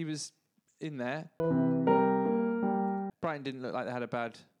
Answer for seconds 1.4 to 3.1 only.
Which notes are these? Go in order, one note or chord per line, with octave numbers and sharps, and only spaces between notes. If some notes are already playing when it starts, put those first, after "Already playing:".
Already playing: E3 B4
C3
G3 A#4
A#3
G3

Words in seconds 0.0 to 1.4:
was in there.